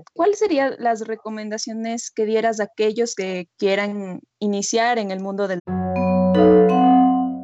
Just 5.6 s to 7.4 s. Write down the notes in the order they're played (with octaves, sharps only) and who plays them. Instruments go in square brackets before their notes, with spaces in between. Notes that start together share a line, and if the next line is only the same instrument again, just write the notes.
[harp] F#2 F#3
[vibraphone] B3
[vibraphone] D#4 A4 [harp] B4 D#5 F5
[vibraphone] C4 F#5 [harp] C6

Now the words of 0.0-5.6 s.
¿cuáles serían las recomendaciones que dieras a aquellos que quieran iniciar en el mundo del